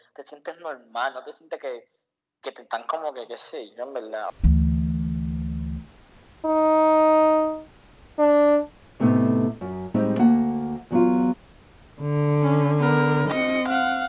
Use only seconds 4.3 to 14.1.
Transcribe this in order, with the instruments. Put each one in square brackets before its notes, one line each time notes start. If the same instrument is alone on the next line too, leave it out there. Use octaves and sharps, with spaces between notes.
[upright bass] D2 E3
[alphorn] D#4
D4
[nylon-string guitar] A2 C3 A3 B3 D#4
F#2
A2 G3 G#3 C4 D#4
D2 A#3 F#5 A5
E2 F#3 B3 F4
[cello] D3
[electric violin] C#4
B3 A#4
[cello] C4 [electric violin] D#5 C#7
[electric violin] F5 F#5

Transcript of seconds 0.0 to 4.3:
Te sientes normal, no te sientes que, que te están como que, qué sé yo, en verdad.